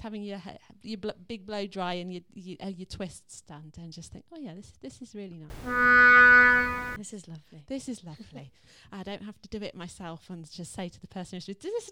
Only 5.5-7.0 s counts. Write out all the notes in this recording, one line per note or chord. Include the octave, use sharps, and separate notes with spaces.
B3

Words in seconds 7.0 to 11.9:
This is lovely. This is lovely. I don't have to do it myself and just say to the person does this